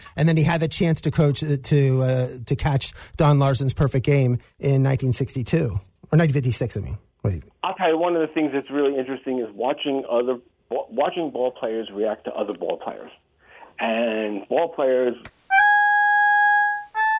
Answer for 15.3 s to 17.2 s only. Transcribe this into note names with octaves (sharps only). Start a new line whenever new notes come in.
G5
G#5
A5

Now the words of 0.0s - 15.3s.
and then he had the chance to coach uh, to uh, to catch Don Larsen's perfect game in 1962 or 1956. I mean, wait. I'll tell you one of the things that's really interesting is watching other watching ball players react to other ball players. And ball players,